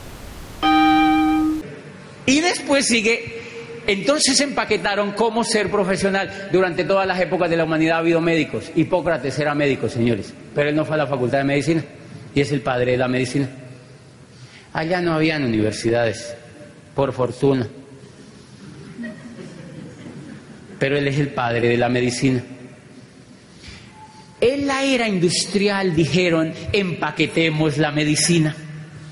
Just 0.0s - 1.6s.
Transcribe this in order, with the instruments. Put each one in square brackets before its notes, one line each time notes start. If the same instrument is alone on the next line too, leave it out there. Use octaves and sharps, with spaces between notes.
[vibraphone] D#4 [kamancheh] G5